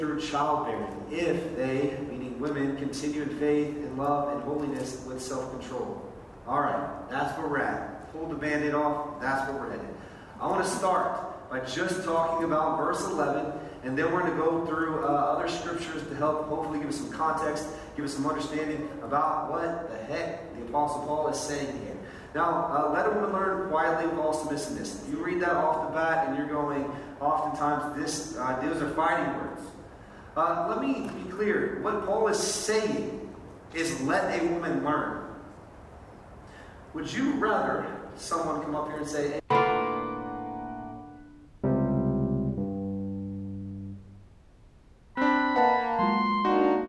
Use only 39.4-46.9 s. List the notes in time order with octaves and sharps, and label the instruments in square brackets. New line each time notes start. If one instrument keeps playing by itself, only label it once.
[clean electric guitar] A2 A#3 D5 [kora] D3 F4 [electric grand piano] B4 F#5 [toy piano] B5
[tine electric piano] C#2 C3 G3
G2
[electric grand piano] C4 D4 [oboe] B5 [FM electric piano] F#6
[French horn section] A#3 [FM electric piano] B4 D#5 [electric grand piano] F#5 A5
[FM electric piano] F#3 G#3 F4 [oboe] C6
[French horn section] A#3 D4 [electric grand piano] D#4 F#4